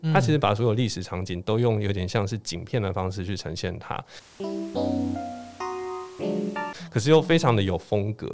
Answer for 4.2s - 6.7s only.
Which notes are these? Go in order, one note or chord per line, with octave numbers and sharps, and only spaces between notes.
G3 E4
F#2 B3 C#4 D#4
F5
F#4 A#5 C6 D#6
D3 F3 F#3 G#3 D4
D5 A5 A#5 D6 F6